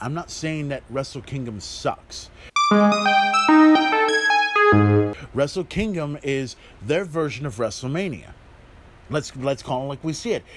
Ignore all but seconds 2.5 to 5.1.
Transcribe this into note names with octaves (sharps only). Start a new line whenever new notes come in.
D6
G#3
D#6
G5
E6
D#4
G5
A4
G#6
G#5
G#4
G#2